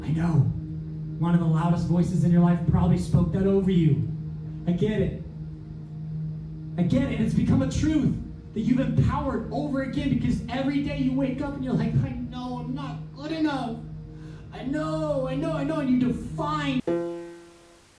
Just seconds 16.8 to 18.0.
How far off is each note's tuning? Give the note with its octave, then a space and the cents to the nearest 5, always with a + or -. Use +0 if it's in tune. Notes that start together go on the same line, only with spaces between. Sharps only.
F3 -35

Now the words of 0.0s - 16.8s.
I know. One of the loudest voices in your life probably spoke that over you. I get it. I get it. It's become a truth that you've empowered over again because every day you wake up and you're like, I know I'm not good enough. I know, I know, I know. And you define